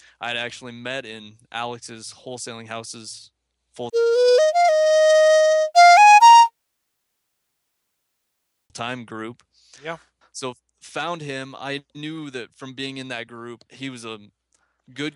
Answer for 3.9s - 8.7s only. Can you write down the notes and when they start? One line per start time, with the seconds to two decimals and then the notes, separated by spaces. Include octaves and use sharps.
3.93 A#4
4.15 B4
4.38 D#5
4.54 F5
4.68 D#5
5.75 F5
5.97 G#5
6.21 A#5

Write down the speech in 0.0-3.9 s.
I'd actually met in Alex's wholesaling houses full